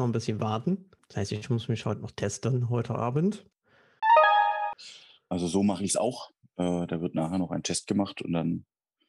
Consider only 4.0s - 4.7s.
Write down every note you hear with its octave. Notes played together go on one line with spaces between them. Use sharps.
A5
A#5
D#5
G#5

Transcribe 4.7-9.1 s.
Also so mache ich es auch. Äh, da wird nachher noch ein Test gemacht und dann